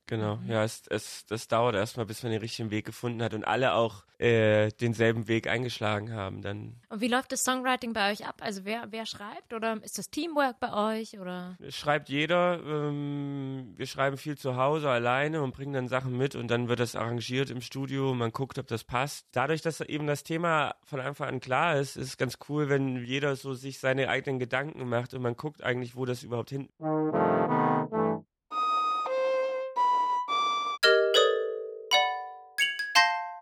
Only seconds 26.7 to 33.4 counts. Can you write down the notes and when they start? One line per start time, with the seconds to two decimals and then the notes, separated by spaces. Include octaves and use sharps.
26.82 D#3
27.12 G2 C3 D#3 F3 A3
27.48 C3 D#3 A3 B3
27.93 G2 E3 A3
28.53 D#6
29.09 C5
29.77 B5
30.30 D6
30.83 G4 A#4 D#5 F6 G#6
31.14 A4 B4 C#5 D5 D#6
31.91 D5 F#5 B5
32.58 G#6 C#7 F7 F#7
32.79 G#6
32.95 F5 A5 C6 G6 A#6 C7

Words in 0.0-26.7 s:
Genau, ja, es, es, das dauert erstmal, bis man den richtigen Weg gefunden hat und alle auch äh, denselben Weg eingeschlagen haben. Dann Und wie läuft das Songwriting bei euch ab? Also wer, wer schreibt oder ist das Teamwork bei euch oder? schreibt jeder, ähm, wir schreiben viel zu Hause alleine und bringen dann Sachen mit und dann wird das arrangiert im Studio, man guckt, ob das passt. Dadurch, dass eben das Thema von Anfang an klar ist, ist es ganz cool, wenn jeder so sich seine eigenen Gedanken macht und man guckt eigentlich, wo das überhaupt hin,